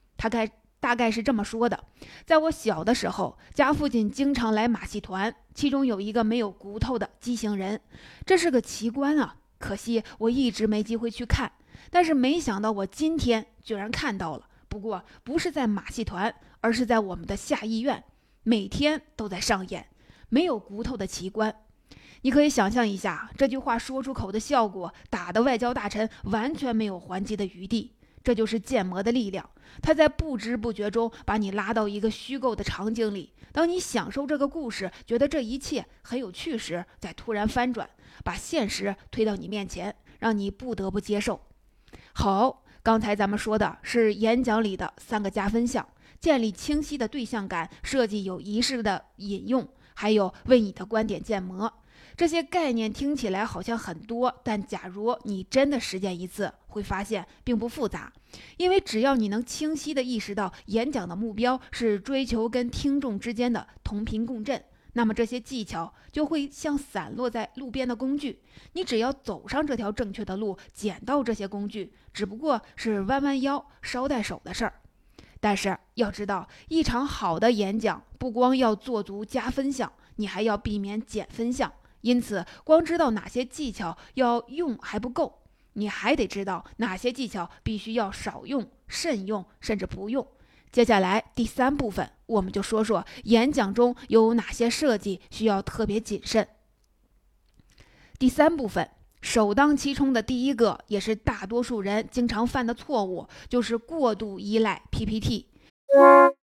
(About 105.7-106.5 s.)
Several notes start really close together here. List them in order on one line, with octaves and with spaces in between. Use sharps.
C#5 C#4 F4